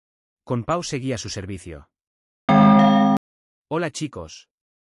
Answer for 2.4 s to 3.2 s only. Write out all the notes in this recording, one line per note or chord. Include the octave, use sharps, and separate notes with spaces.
D#3 G#3 C4 G5
F5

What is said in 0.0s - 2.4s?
Con Pau seguía su servicio.